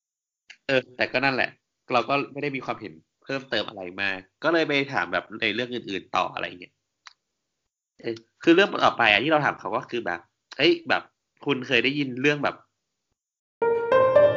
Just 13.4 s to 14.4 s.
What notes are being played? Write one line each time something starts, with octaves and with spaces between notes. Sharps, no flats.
A#4
C5
D5